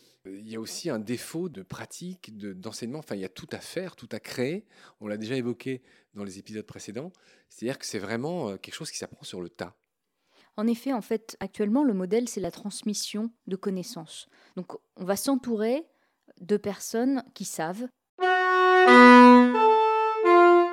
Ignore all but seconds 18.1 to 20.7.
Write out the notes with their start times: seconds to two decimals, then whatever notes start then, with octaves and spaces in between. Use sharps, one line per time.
18.21 F#4
18.87 B3
19.54 A4
20.24 F4